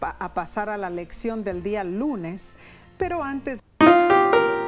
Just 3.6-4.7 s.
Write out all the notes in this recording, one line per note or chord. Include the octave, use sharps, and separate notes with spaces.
D#4
F4
G4
A#4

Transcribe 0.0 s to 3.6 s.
a pasar a la lección del día lunes. Pero antes